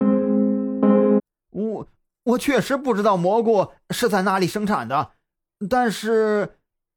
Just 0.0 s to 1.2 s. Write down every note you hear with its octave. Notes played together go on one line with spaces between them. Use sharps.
G#3 C4
G#3 C4